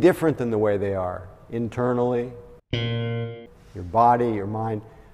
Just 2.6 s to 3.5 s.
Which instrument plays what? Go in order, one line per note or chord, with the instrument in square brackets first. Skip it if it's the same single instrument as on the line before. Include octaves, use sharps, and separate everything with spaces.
[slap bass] A#2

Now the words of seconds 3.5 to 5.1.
your body, your mind?